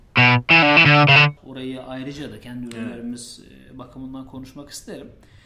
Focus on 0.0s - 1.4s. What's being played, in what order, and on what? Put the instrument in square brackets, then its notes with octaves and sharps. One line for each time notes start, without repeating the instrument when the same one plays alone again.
[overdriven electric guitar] B2
E3
D3
E3
D3
C#3
D3